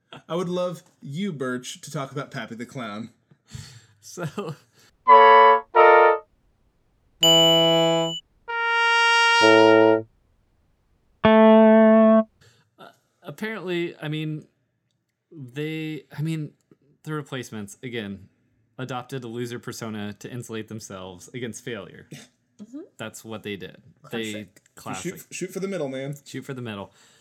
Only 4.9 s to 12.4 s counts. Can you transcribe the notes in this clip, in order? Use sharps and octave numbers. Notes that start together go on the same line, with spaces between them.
A#3 A4 C#5 B5
F4 A4 A#4 D5 D#5
E3 F#7
A#4
A2
A3